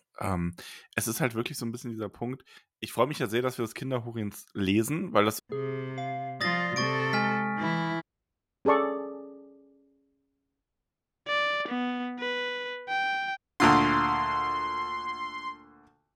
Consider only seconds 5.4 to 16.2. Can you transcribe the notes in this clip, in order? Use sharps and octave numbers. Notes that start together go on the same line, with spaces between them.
C3 G#4
F5
F3 F4 D5 D#6 A6 A#6
C3 A4 C#6 A6 D7
G#3 G#5 F6 B6
E3 E4
C#4 G#4 A4 D5 C#6
D5
B3
B4
G5
D2 A#2 D3 C6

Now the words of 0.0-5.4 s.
Ähm, es ist halt wirklich so ein bisschen dieser Punkt. Ich freue mich ja sehr, dass wir das Kinderhurins lesen, weil das